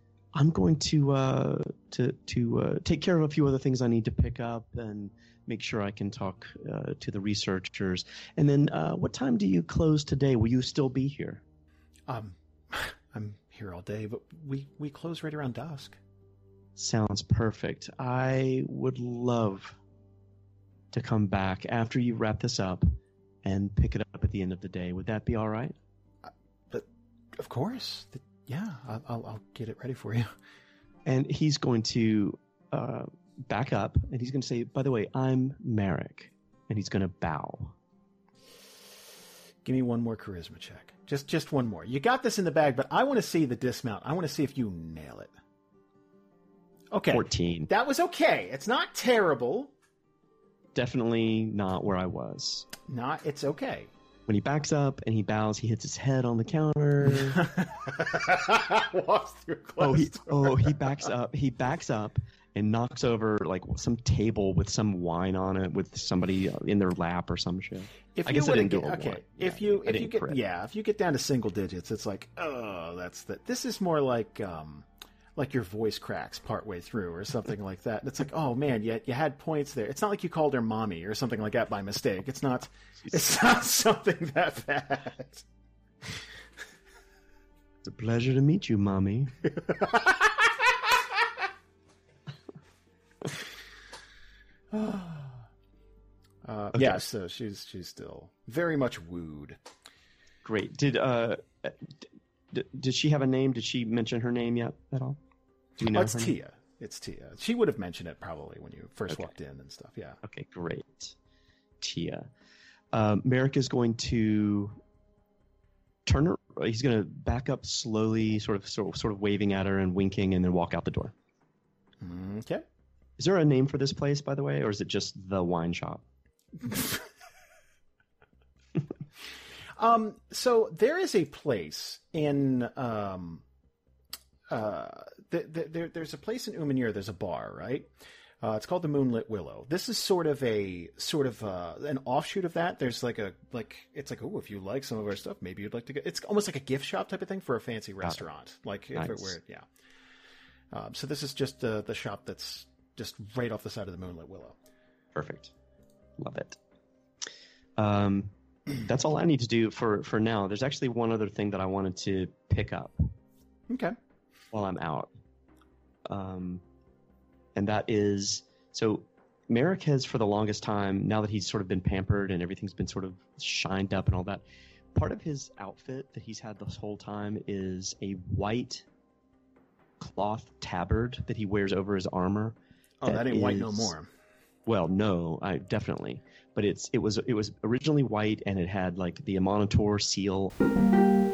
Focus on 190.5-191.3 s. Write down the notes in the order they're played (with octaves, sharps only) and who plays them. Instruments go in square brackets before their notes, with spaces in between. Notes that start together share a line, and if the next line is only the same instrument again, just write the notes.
[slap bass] G#3 C4 [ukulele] A#4
[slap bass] G3 A#3
[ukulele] G4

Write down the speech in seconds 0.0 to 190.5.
"I'm going to uh, to to uh, take care of a few other things I need to pick up and make sure I can talk uh, to the researchers. And then, uh, what time do you close today? Will you still be here? um, I'm here all day, but we we close right around dusk. Sounds perfect. I would love to come back after you wrap this up and pick it up at the end of the day. Would that be all right? But of course, the, yeah, I'll, I'll I'll get it ready for you. and he's going to uh, back up and he's going to say, "By the way, I'm Marrek," and he's going to bow. Give me one more charisma check. Just just one more. You got this in the bag, but I want to see the dismount. I want to see if you nail it. Okay. Fourteen, That was okay. It's not terrible. definitely not where I was. Not it's okay. When he backs up and he bows, he hits his head on the counter. Walks through oh, he oh he backs up. He backs up and knocks over like some table with some wine on it with somebody in their lap or some shit. If I you guess I didn't get- okay, one. if Yeah, you if you get crit. yeah, if you get down to single digits, it's like oh, that's the. This is more like um, like your voice cracks partway through or something like that. And it's like oh man, you you had points there. It's not like you called her mommy or something like that by mistake. It's not. It's not something that bad. It's a pleasure to meet you, mommy. Yeah, so she's she's still very much wooed. Great. Did uh, d- did she have a name? Did she mention her name yet at all? Do you know? Oh, it's name? Tia. It's Tia. She would have mentioned it probably when you first Okay. walked in and stuff. Yeah. Okay, great. Tia. Um, Marrek is going to turn her. He's going to back up slowly, sort of, sort of, sort of waving at her and winking, and then walk out the door. Okay. Is there a name for this place, by the way, or is it just the wine shop? Um, so there is a place in um, uh, th- th- there, there's a place in Uman'Yiro. There's a bar, right? Uh, it's called the Moonlit Willow. This is sort of a sort of uh, an offshoot of that. There's like a like it's like oh, if you like some of our stuff, maybe you'd like to go. It's almost like a gift shop type of thing for a fancy restaurant. Like if it were, yeah. Um, so this is just the the shop that's just right off the side of the Moonlit Willow. Perfect. Love it. Um, that's all I need to do for for now. There's actually one other thing that I wanted to pick up Okay. While I'm out. Um, and that is so Marrek has for the longest time, now that he's sort of been pampered and everything's been sort of shined up and all that, part of his outfit that he's had this whole time is a white cloth tabard that he wears over his armor. Oh, that, ain't white no more. Well, no, I definitely. But it's it was it was originally white and it had like the Amonitor seal